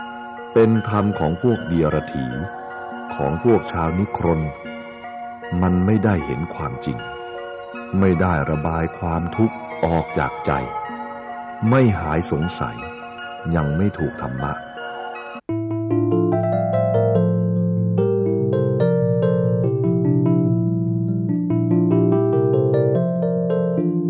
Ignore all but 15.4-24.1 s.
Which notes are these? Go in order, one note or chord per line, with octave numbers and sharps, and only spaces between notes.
A2 E4
A2 E4
A2 D4 F4
F3 F4 A4
A2 E5 G5
E5
G3 D5 F5
A2 C5 E5
A2 A#4 D5
F3 A4 C5
A2
F3
A2
G3 G4 A#4
G3
E4
C3
A4 C5
C3
F3 A#4 D5
A#2
F3 A4 C5
A#2
C3 E4 G4
F3 E4
C3 D4
F3 E4
A#2
G3
A#2
G3
F3 D4
A#2 E4
F3 D4 F4
A#2 E4 G4
G3 E4 G4
C3 G4 A#4
C3 A4 C5
C3 A#4 D5
F3 C5 E5
F3
A#4 D5
F3
A4 C5
F3
E3 D4 F4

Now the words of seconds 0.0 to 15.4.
เป็นธรรมของพวกเดียรถีของพวกชาวนิครนมันไม่ได้เห็นความจริงไม่ได้ระบายความทุกข์ออกจากใจไม่หายสงสัยยังไม่ถูกธรรมะ